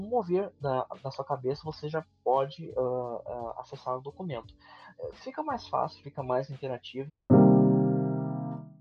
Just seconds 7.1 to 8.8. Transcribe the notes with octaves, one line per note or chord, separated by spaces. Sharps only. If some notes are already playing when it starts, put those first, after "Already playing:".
C3 D#3 G3 A#3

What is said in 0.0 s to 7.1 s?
mover da, da sua cabeça você já pode acessar o documento. Fica mais fácil, fica mais interativo